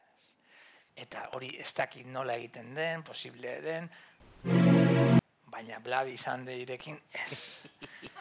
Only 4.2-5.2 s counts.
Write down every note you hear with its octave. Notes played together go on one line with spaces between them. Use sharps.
C3 F3 A#3 C#4 E4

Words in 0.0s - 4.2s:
ez. Eta hori ez dakit nola egiten den, posible den,